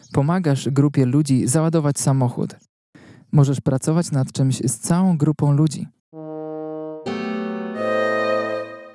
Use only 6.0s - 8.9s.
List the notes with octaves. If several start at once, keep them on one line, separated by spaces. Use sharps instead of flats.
D#3
F#3 A3 B3 G4
A2 C5 D#5